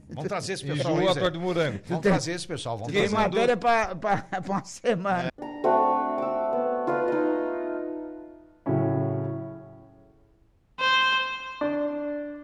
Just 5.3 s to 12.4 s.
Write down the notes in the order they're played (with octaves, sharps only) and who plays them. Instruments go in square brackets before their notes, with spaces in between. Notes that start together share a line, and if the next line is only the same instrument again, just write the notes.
[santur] D4 A#5
A3 C4 D4 F#4
D6 E6
B3
F4 B4 D#5 F5
D#4 D#5
[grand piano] A2 C#3 F#3 C#4 E4
[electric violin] C5
[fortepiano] D4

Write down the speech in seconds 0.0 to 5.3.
Vamos trazer esse pessoal. Aí, Zé. do morango. Vamos tem... trazer esse pessoal. Vamos Quem trazer. mandou... matéria para uma semana.